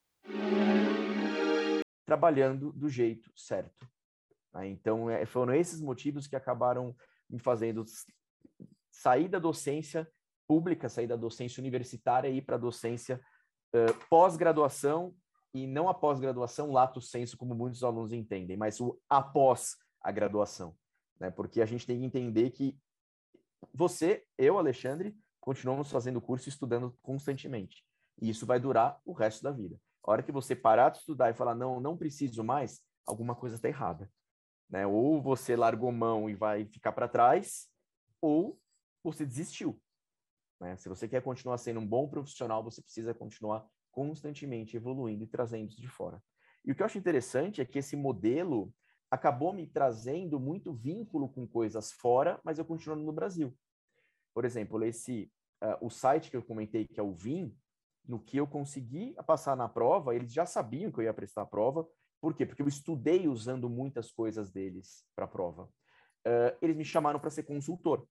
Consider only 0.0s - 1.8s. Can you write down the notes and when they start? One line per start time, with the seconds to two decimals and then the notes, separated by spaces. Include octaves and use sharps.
0.21 G#3 A3 C#4 D#4 F#4 G4
1.07 D#4 G4 A#4 G#5 F6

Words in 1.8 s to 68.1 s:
trabalhando do jeito certo. Né? Então, é, foram esses motivos que acabaram me fazendo sair da docência pública, sair da docência universitária e ir para a docência uh, pós-graduação e não a pós-graduação lato senso, como muitos alunos entendem, mas o após a graduação, né? Porque a gente tem que entender que você, eu, Alexandre, continuamos fazendo curso e estudando constantemente. E isso vai durar o resto da vida. A hora que você parar de estudar e falar, não, não preciso mais, alguma coisa está errada. Né? Ou você largou mão e vai ficar para trás, ou você desistiu. Né? Se você quer continuar sendo um bom profissional, você precisa continuar constantemente evoluindo e trazendo isso de fora. E o que eu acho interessante é que esse modelo acabou me trazendo muito vínculo com coisas fora, mas eu continuando no Brasil. Por exemplo, esse uh, o site que eu comentei que é o Vim, no que eu consegui passar na prova, eles já sabiam que eu ia prestar a prova. Por quê? Porque eu estudei usando muitas coisas deles para a prova. Uh, eles me chamaram para ser consultor.